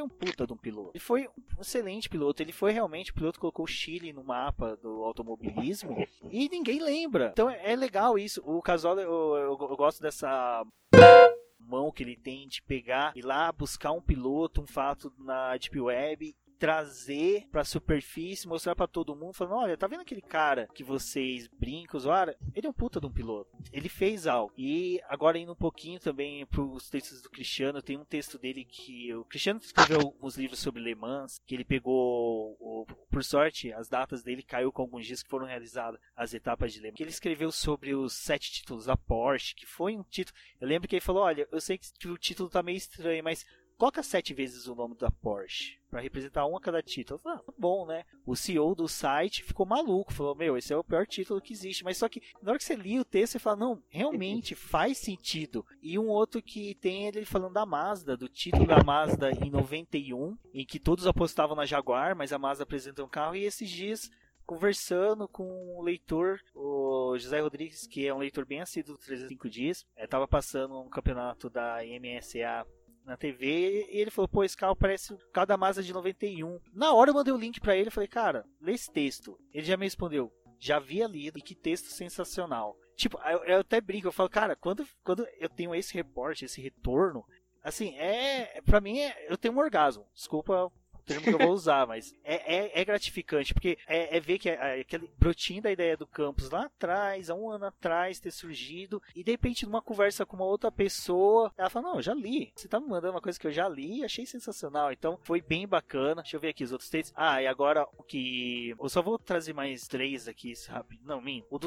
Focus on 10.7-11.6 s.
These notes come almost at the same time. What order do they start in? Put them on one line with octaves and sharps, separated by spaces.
C5 B4 F5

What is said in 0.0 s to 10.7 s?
um puta de um piloto. Ele foi um excelente piloto. Ele foi realmente o piloto que colocou o Chile no mapa do automobilismo e ninguém lembra. Então é legal isso. O Casola, eu, eu, eu, gosto dessa